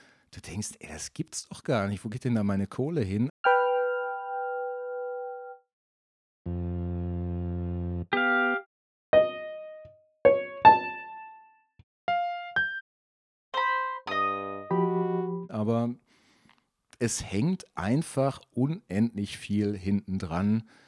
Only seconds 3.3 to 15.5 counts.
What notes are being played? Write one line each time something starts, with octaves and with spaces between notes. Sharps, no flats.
B4 G5 F6
F2
B3 G4 F5
D#5
C#5
A5
F5
G6
C5 B5
G2 D#5 D#6
F3 F#4 G4 B5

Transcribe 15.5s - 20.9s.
Aber es hängt einfach unendlich viel hinten dran